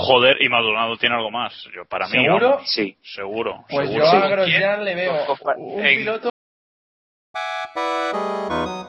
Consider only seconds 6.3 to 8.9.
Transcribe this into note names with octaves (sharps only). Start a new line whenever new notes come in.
E5 F#5 G#5 D6
E4 B4 D5 E5 F#5
G3 A3 G#4 D#5
E2 D#4 F4 B4 C#6
F#3 D#6